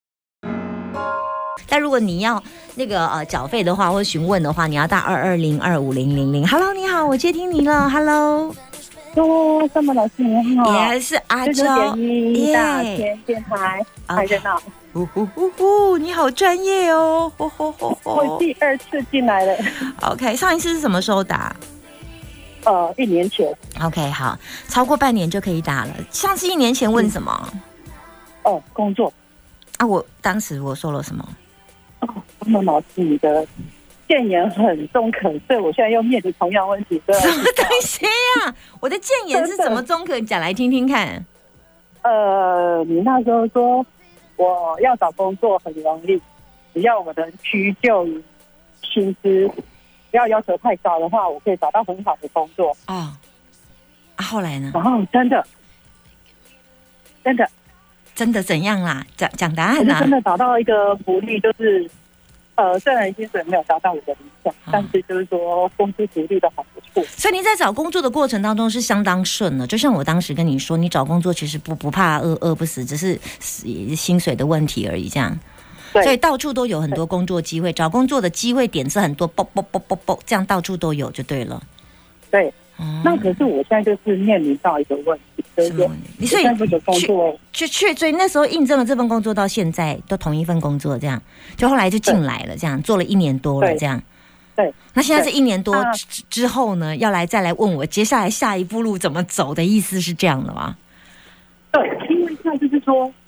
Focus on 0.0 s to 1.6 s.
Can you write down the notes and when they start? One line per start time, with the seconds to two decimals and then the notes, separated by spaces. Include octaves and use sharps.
0.43 B1 F#2 A#2 G#4
0.94 C#5 D#5 G#5 A#5 C6 F6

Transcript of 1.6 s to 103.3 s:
但如果你要那个呃缴费的话，或者询问的话，你要打二二零二五零零零。Hello，你好，我接听你了。Hello，哟，这么老师你好，也是阿娇，大天电台，太热闹。呼呼呼呼，你好专业哦。我第二次进来了。OK，上一次是什么时候打？呃，一年前。OK，好，超过半年就可以打了。上次一年前问什么？哦，工作。啊！我当时我说了什么？哦，那老师，你的谏言很中肯，所以我现在又面临同样问题。什么东西呀？我的谏言是什么中肯？讲来听听看。呃，你那时候说我要找工作很容易，只要我的屈就薪资不要要求太高的话，我可以找到很好的工作。啊啊！后来呢？然后真的，真的。真的怎样啦？讲讲答案啦！真的找到一个福利，就是呃，虽然薪水没有达到我的理想，但是就是说工资福利都还不错。所以你在找工作的过程当中是相当顺的，就像我当时跟你说，你找工作其实不不怕饿饿不死，只是薪水的问题而已。这样，所以到处都有很多工作机会，找工作的机会点是很多，啵啵啵啵啵，这样到处都有就对了。对。那可是我现在就是面临到一个问题，就是你所以这个工作去去，所以那时候印证了这份工作，到现在都同一份工作，这样就后来就进来了，这样做了一年多了，这样。对，那现在这一年多之之后呢，要来再来问我接下来下一步路怎么走的意思是这样的吗？对，因为现在就是说